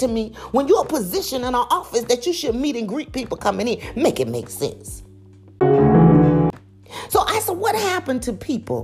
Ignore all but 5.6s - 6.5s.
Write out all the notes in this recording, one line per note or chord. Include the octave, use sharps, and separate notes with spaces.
C#3 F#4
D2
E3
D3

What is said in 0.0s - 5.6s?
to me when you're positioned in our office that you should meet and greet people coming in. Make it make sense.